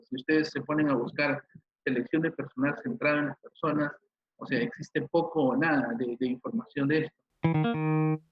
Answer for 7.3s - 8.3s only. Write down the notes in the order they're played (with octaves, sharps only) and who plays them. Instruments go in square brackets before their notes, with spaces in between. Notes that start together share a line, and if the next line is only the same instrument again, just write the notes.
[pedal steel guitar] E3
D#3
A#3
D#3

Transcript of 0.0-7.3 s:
Si ustedes se ponen a buscar selección de personal centrada en las personas, o sea, existe poco o nada de, de información de esto.